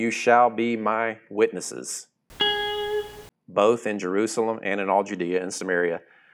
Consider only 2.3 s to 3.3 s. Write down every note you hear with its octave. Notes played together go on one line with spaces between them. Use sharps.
G#4